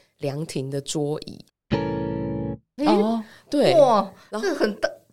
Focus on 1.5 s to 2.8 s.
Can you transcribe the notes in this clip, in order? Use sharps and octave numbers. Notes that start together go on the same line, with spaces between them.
C2 A2 E3 C#4 A4 A#4